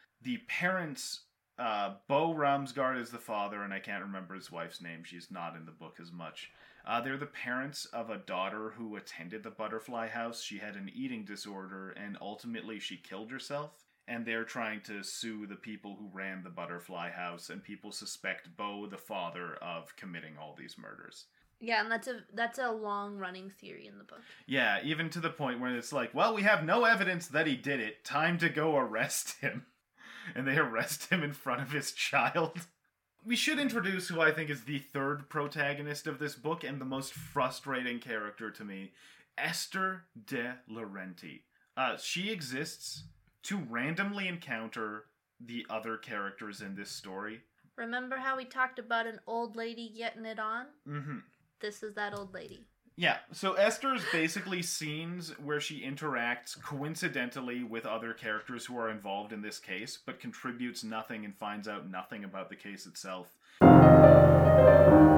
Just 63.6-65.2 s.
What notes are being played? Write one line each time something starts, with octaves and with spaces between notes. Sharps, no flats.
F1 F2 C3 D#3 F5
D#5
D5
D#5
C5
D5
D#2 D#3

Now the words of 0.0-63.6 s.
the parents. Uh, Bo Ramsgaard is the father, and I can't remember his wife's name. She's not in the book as much. Uh, they're the parents of a daughter who attended the butterfly house. She had an eating disorder, and ultimately she killed herself. And they're trying to sue the people who ran the butterfly house, and people suspect Bo, the father, of committing all these murders. Yeah, and that's a that's a long running theory in the book. Yeah, even to the point where it's like, well, we have no evidence that he did it. Time to go arrest him. And they arrest him in front of his child. We should introduce who I think is the third protagonist of this book and the most frustrating character to me Esther de Laurenti. Uh, she exists to randomly encounter the other characters in this story. Remember how we talked about an old lady getting it on? Mm-hmm. This is that old lady. Yeah, so Esther's basically scenes where she interacts coincidentally with other characters who are involved in this case, but contributes nothing and finds out nothing about the case itself.